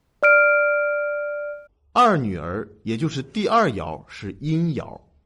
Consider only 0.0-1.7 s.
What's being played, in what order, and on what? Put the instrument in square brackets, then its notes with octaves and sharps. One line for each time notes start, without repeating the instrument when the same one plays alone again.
[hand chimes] D5 F6 D7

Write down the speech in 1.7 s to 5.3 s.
二女儿也就是第二爻是阴爻，